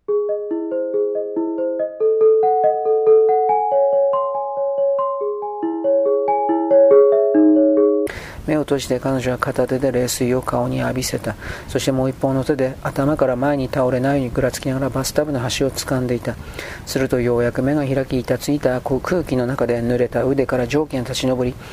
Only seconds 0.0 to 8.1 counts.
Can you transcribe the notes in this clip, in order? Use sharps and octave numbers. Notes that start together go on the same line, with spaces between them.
G#4
D#5
E4
C5
G#4
D#5
E4
C5
D#5
A4
A4
F#5
D#5
A4
A4
F#5
G#5
C#5
C#5
C6
G#5
C#5
C#5
C6
G#4
G#5
E4
C#5
G#4
G#5
E4
C#5
G#4
E5
D#4
C#5
G#4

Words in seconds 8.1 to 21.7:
目を閉じて彼女は片手で冷水を顔に浴びせた。そしてもう一方の手で頭から前に倒れないようにぐらつきながらバスタブの端を掴んでいた。するとようやく目が開き板ついた空気の中で濡れた腕から蒸気が立ち上り